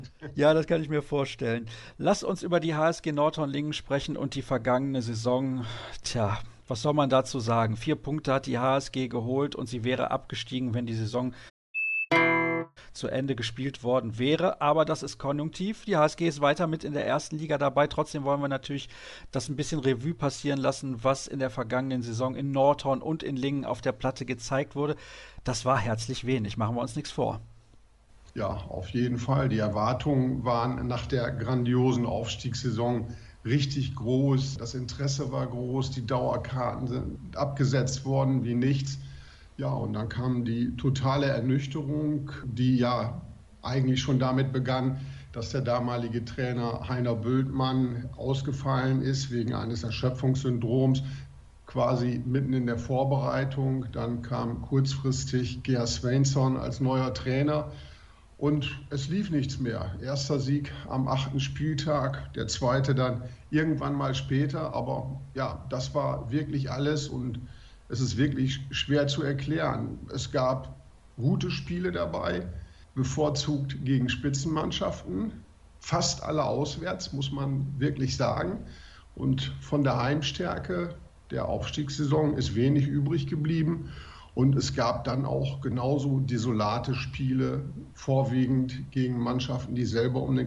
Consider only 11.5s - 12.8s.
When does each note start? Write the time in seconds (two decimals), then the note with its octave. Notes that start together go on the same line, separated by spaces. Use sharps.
11.74 E7
12.11 B2 E3 C7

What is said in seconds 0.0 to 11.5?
Ja, das kann ich mir vorstellen. Lass uns über die HSG Nordhornlingen sprechen und die vergangene Saison. Tja, was soll man dazu sagen? Vier Punkte hat die HSG geholt und sie wäre abgestiegen, wenn die Saison